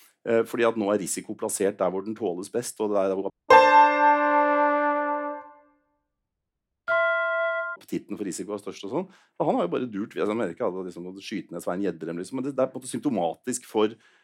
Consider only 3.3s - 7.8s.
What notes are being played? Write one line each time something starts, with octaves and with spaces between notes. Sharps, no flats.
D4 C5 A5
E5 C6 F6